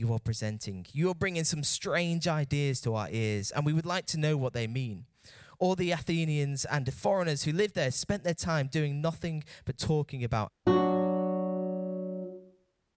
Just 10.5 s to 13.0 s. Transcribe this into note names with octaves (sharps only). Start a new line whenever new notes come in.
F#3 D4 F#4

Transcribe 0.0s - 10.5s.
you are presenting. You are bringing some strange ideas to our ears, and we would like to know what they mean. All the Athenians and the foreigners who lived there spent their time doing nothing but talking about